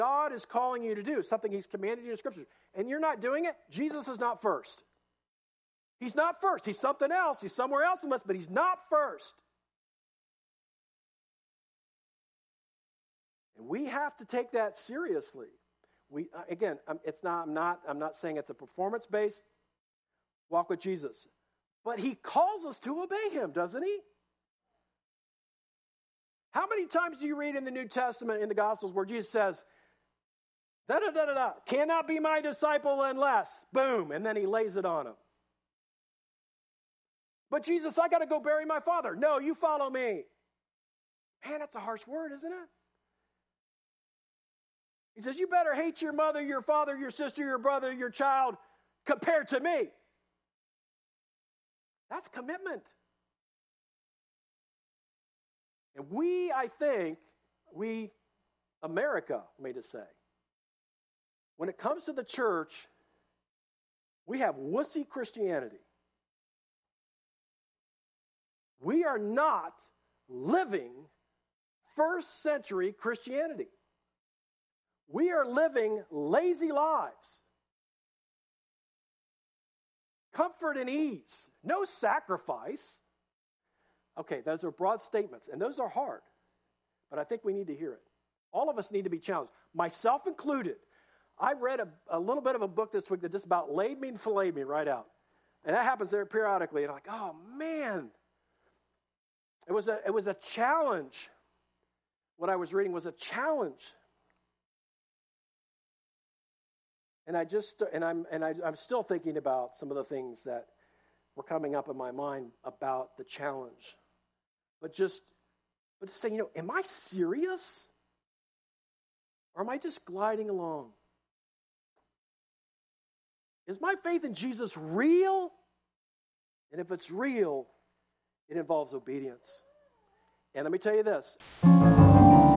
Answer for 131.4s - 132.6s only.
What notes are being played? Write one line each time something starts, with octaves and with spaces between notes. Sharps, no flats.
F3 C#4
A1 A2 E4 G#6
G1 C#2 G2 E4 G6 E7
G3 A#3 B3 C5 F#5 G5
C#2 E4 A#5 D7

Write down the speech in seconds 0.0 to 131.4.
God is calling you to do, something He's commanded you in Scripture, and you're not doing it, Jesus is not first. He's not first. He's something else. He's somewhere else in this, but He's not first. And we have to take that seriously. We, uh, again, it's not, I'm, not, I'm not saying it's a performance based walk with Jesus, but he calls us to obey him, doesn't he? How many times do you read in the New Testament, in the Gospels, where Jesus says, da da da da da, cannot be my disciple unless, boom, and then he lays it on him. But Jesus, I got to go bury my father. No, you follow me. Man, that's a harsh word, isn't it? He says, You better hate your mother, your father, your sister, your brother, your child compared to me. That's commitment. And we, I think, we, America, may to say, when it comes to the church, we have wussy Christianity. We are not living first century Christianity. We are living lazy lives. Comfort and ease, no sacrifice. Okay, those are broad statements, and those are hard, but I think we need to hear it. All of us need to be challenged, myself included. I read a, a little bit of a book this week that just about laid me and filleted me right out. And that happens there periodically. And I'm like, oh man. It was a, it was a challenge. What I was reading was a challenge. And I just and I'm and I, I'm still thinking about some of the things that were coming up in my mind about the challenge. But just but to say, you know, am I serious? Or am I just gliding along? Is my faith in Jesus real? And if it's real, it involves obedience. And let me tell you this